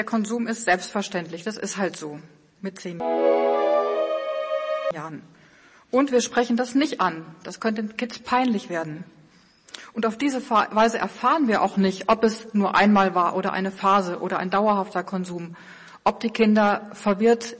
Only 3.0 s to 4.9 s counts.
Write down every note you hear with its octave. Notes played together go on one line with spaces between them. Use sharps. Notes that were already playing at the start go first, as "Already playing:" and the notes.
Already playing: B3 E4 G#4
C#5
D5
C#5 D#5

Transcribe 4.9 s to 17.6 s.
Jahren. Und wir sprechen das nicht an. Das könnte den Kids peinlich werden. Und auf diese Weise erfahren wir auch nicht, ob es nur einmal war oder eine Phase oder ein dauerhafter Konsum ob die Kinder verwirrt,